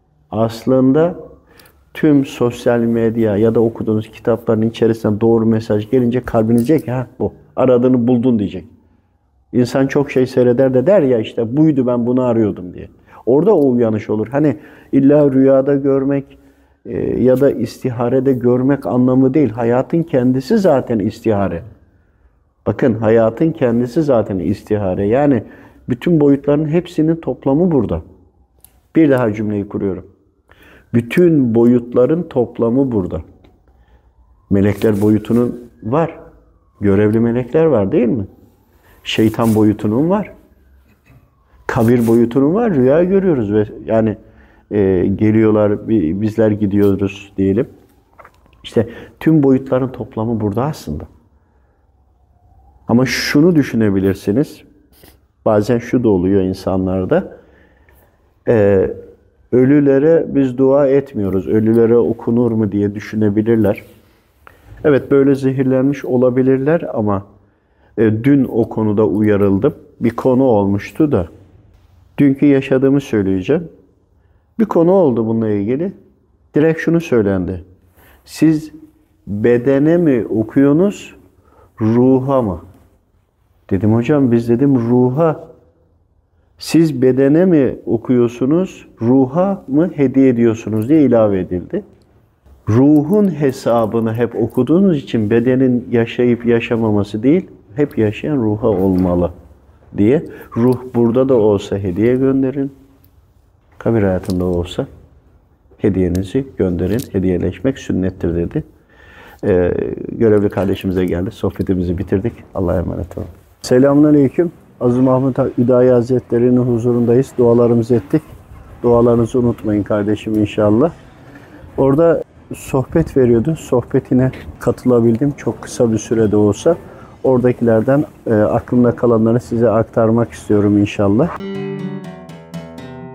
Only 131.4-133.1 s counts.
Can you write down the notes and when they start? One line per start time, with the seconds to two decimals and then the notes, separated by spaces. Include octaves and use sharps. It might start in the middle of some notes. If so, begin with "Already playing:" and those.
Already playing: G2 G3
131.55 D3
131.79 F#3
132.04 E2
132.29 E2
132.54 E2
132.78 C3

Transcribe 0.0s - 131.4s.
Aslında tüm sosyal medya ya da okuduğunuz kitapların içerisinden doğru mesaj gelince kalbiniz diyecek ki ha bu aradığını buldun diyecek. İnsan çok şey seyreder de der ya işte buydu ben bunu arıyordum diye. Orada o uyanış olur. Hani illa rüyada görmek e, ya da istiharede görmek anlamı değil. Hayatın kendisi zaten istihare. Bakın hayatın kendisi zaten istihare. Yani bütün boyutların hepsinin toplamı burada. Bir daha cümleyi kuruyorum. Bütün boyutların toplamı burada. Melekler boyutunun var. Görevli melekler var değil mi? Şeytan boyutunun var. Kabir boyutunun var. Rüya görüyoruz ve yani e, geliyorlar, bizler gidiyoruz diyelim. İşte tüm boyutların toplamı burada aslında. Ama şunu düşünebilirsiniz. Bazen şu da oluyor insanlarda. Ee, ölülere biz dua etmiyoruz. Ölülere okunur mu diye düşünebilirler. Evet böyle zehirlenmiş olabilirler ama e, dün o konuda uyarıldım. Bir konu olmuştu da. Dünkü yaşadığımı söyleyeceğim. Bir konu oldu bununla ilgili. Direkt şunu söylendi. Siz bedene mi okuyorsunuz, ruha mı? Dedim hocam biz dedim ruha. Siz bedene mi okuyorsunuz, ruha mı hediye ediyorsunuz diye ilave edildi. Ruhun hesabını hep okuduğunuz için bedenin yaşayıp yaşamaması değil, hep yaşayan ruha olmalı diye. Ruh burada da olsa hediye gönderin, kabir hayatında olsa hediyenizi gönderin. Hediyeleşmek sünnettir dedi. Ee, görevli kardeşimize geldi. Sohbetimizi bitirdik. Allah'a emanet olun. Selamun Aleyküm. Aziz Mahmut Hüdayi Hazretleri'nin huzurundayız. Dualarımızı ettik. Dualarınızı unutmayın kardeşim inşallah. Orada sohbet veriyordu. Sohbetine katılabildim. Çok kısa bir sürede olsa. Oradakilerden e, aklımda kalanları size aktarmak istiyorum inşallah.